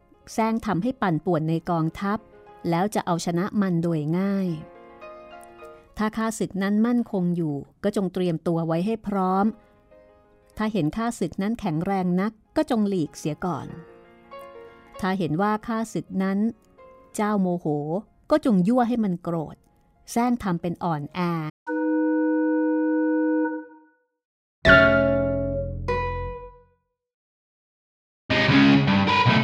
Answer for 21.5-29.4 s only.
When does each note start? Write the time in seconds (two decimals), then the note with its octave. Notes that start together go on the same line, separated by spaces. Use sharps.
21.68 D#4 B4
24.65 F1 F3 C#4 G#4 E5 F6 A6
25.88 B4
28.31 C3 G#3
28.48 C#2 C#3
28.87 G2
29.07 A#4 B4
29.26 B1 A3